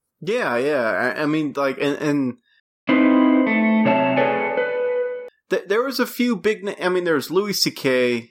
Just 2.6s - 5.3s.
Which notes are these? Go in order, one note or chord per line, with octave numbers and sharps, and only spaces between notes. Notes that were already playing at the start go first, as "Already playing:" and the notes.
C4 D#4 E4 B4 C5
A3
C3 F#3 C#5 E5 A5
G#4 A4 B4 C#5 D5 G#5
B4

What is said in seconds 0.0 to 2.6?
Yeah, yeah. I, I mean, like, and, and